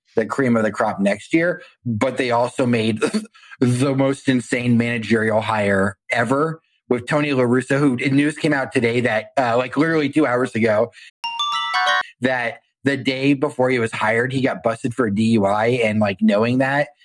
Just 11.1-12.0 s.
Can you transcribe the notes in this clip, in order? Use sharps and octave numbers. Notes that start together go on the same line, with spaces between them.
A#5
D6
A#5 E6 B6 F#7
F#5 B5 C#6 F#6 G6 A6
D5 C6 C#6 F#6 G6 A#6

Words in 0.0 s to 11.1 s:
the cream of the crop next year. But they also made the most insane managerial hire ever with Tony La Russa, who news came out today that, uh, like literally two hours ago,